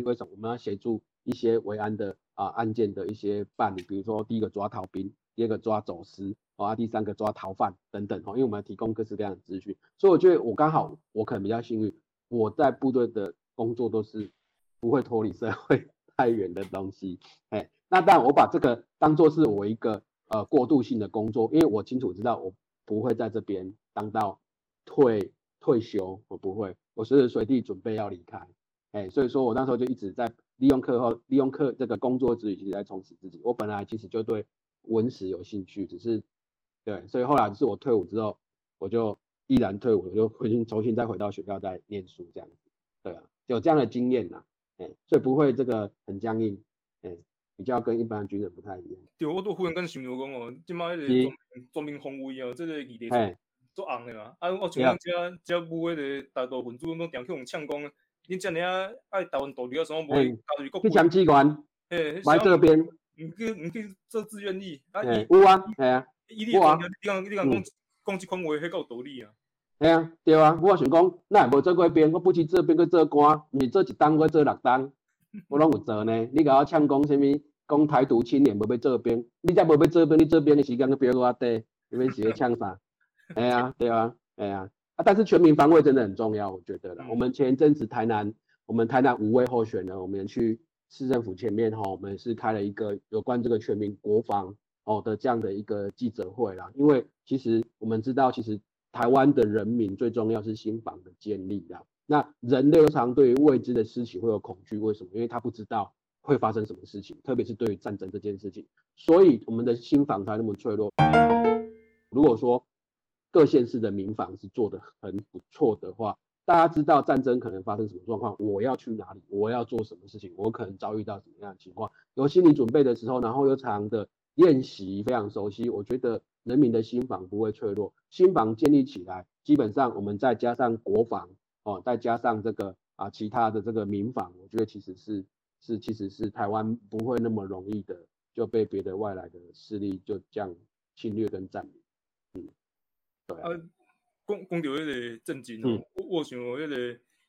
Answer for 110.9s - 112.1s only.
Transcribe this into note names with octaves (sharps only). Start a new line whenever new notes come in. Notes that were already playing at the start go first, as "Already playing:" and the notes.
D#2 G5
A#3 F5
A#3 A#4
A4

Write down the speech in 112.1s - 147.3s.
如果说各县市的民防是做的很不错的话，大家知道战争可能发生什么状况，我要去哪里，我要做什么事情，我可能遭遇到什么样的情况，有心理准备的时候，然后又常的练习，非常熟悉，我觉得人民的心防不会脆弱，心防建立起来，基本上我们再加上国防哦，再加上这个啊其他的这个民防，我觉得其实是是其实是台湾不会那么容易的就被别的外来的势力就这样侵略跟占领。嗯啊，讲讲到迄个政治哦，我我想迄个